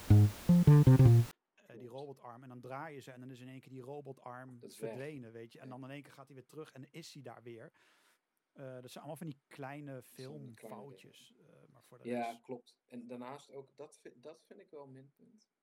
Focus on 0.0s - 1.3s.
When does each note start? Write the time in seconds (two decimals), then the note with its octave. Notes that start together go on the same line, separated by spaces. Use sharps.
0.10 G#2
0.49 F3
0.67 D3
0.87 C3
0.99 C3
1.05 A#2